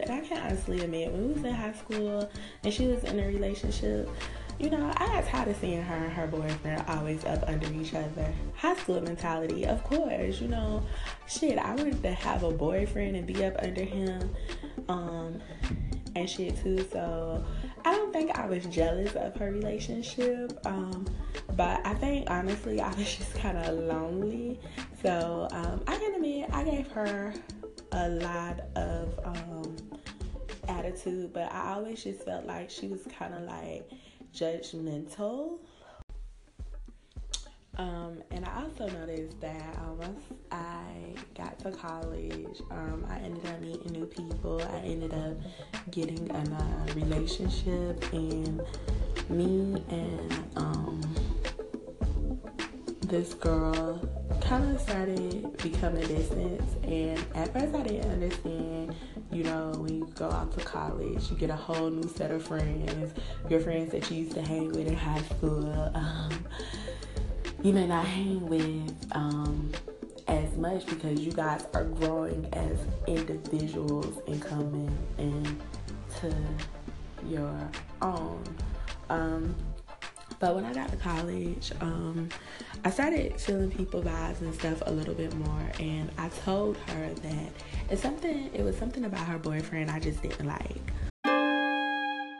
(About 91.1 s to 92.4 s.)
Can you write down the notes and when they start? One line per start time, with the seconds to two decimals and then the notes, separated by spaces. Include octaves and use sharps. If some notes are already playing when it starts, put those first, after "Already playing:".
91.25 D4 C5 G#5